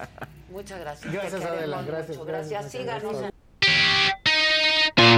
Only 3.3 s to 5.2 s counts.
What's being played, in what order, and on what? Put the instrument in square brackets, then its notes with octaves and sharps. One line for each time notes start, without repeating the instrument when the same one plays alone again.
[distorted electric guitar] G4 C#5
D#4
[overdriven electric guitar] A#2 F4 [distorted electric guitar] F#4 G#5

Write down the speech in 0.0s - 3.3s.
Muchas gracias. Gracias, Adela, mucho. gracias, Gracias. gracias, Síganos gracias.